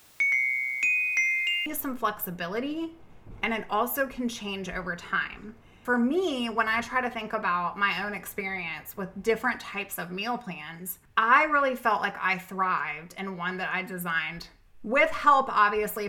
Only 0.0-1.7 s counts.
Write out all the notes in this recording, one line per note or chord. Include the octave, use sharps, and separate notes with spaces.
C#7
C7
D#7
C7
F7